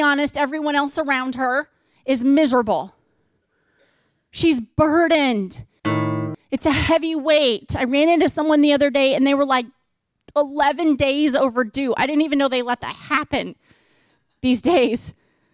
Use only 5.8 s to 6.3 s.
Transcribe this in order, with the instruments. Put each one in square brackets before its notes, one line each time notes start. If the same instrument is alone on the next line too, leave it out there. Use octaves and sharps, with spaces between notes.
[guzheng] A2 [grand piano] D#3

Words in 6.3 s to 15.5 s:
It's a heavy weight. I ran into someone the other day and they were like 11 days overdue. I didn't even know they let that happen these days.